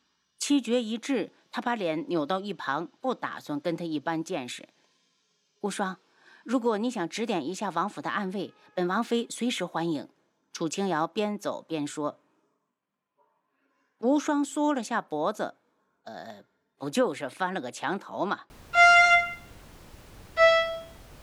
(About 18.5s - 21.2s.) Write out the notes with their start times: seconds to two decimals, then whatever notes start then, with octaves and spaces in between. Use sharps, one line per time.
18.75 F5
20.38 E5